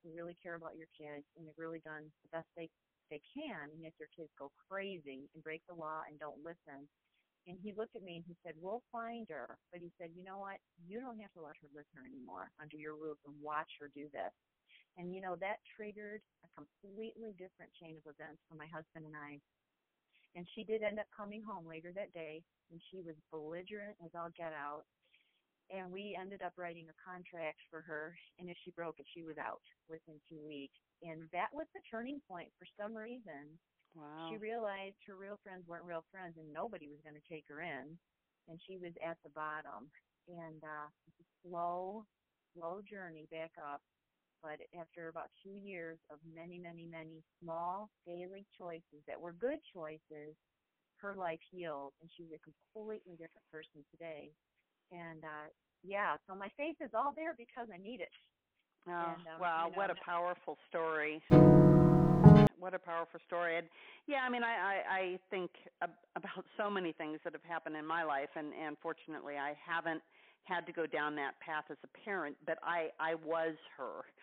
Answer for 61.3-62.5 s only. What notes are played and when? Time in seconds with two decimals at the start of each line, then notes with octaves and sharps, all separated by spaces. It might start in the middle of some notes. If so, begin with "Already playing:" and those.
Already playing: F#2 D3 F3 B3 D#4
62.24 D3 G#3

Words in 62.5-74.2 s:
What a powerful story. And yeah, I mean, I, I, I think ab- about so many things that have happened in my life, and, and fortunately, I haven't had to go down that path as a parent, but I, I was her,